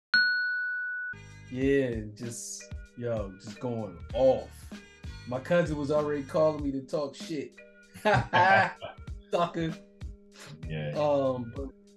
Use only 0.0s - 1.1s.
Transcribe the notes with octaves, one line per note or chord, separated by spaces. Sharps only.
F#6